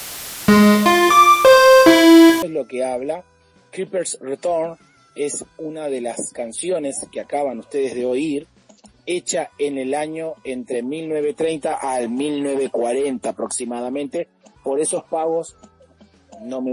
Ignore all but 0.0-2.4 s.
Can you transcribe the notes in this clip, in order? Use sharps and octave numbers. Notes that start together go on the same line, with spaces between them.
G#3
F4
D6
C5
E4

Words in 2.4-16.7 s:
es lo que habla. Creeper's Return es una de las canciones que acaban ustedes de oír, hecha en el año entre 1930 al 1940 aproximadamente. Por esos pagos no me